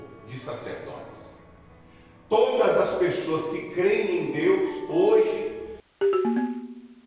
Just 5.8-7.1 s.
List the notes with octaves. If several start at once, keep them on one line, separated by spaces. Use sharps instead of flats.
G4
F#4
A#3
B3